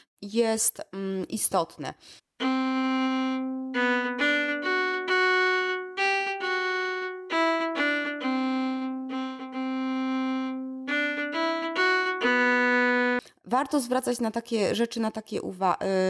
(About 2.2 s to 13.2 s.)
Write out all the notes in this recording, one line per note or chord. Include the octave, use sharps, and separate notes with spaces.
C4
B3
D4
F#4
F#4
G4
F#4
E4
D4
C4
C4
C4
D4
E4
F#4
B3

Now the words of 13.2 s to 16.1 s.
Warto zwracać na takie rzeczy, na takie uwa